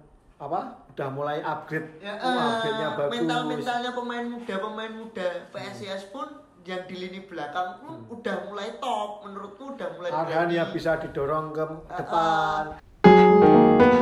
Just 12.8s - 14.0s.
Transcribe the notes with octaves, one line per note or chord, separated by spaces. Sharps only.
F#3 G#4
G#3
D#3
A#3
B3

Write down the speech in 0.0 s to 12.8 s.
apa? Udah mulai upgrade. Ya, Wah, upgrade-nya bagus. mental mentalnya pemain muda pemain muda PSIS pun yang di lini belakang pun udah mulai top menurutku udah mulai Arhan ya bisa didorong ke Ah, depan,